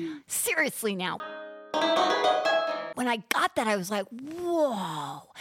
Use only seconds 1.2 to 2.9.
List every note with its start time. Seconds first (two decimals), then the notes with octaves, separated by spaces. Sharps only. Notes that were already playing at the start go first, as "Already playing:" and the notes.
Already playing: G#3 C#4 D#4
1.74 D#4
1.81 E4
1.96 D#4 F#4
2.10 G#4 B4
2.24 D#5 F#5
2.45 E5 G#5
2.67 E3 B3 D#4